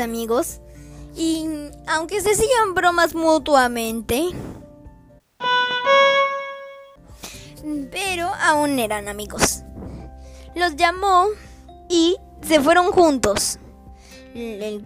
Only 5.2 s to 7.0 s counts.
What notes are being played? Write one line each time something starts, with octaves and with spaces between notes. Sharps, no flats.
B4
C#5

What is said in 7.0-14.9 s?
pero aún eran amigos. Los llamó y se fueron juntos, el